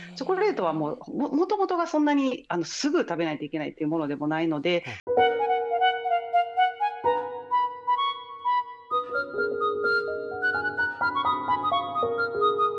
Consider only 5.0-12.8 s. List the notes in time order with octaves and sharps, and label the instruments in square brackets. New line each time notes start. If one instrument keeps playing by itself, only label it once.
[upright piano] B4
[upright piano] A#4 [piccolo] F#5
[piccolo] G#5
F#5
F5
F#5
F#5
F5
F5
F#5
G#5
[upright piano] B4 [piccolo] A#5
[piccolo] B5
B5
C#6
B5
[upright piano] B4 [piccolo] D#6
[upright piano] B4
[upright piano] C#5 [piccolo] F6
[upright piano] G#4
[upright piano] A#4 [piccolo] F6
[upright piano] A#4
[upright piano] G#4 [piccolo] D#6
[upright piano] G#4
[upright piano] A#4 [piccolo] F6
[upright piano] D#5
F#5
[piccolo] F#6
[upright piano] G#5 [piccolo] F6
[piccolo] F#6
[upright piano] A#5 [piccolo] F#6
[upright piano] B5 [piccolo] F6
[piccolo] C#6
[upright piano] B5 [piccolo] D#6
[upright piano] G#5 [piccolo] B5
[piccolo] D#6
[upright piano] F5 [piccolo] C#6
[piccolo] D#6
[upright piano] A#4
[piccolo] F6
[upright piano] G#4
[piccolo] D#6
D#6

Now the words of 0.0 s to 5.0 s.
チョコレートはもう、ももともとがそんなにあのすぐ食べないといけないっていうものでもないので、